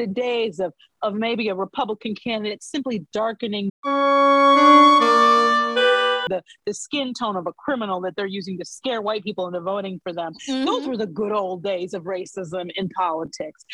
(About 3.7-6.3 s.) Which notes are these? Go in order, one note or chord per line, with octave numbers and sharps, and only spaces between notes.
C#4 C#6
D4
A#3 D5
G4 B4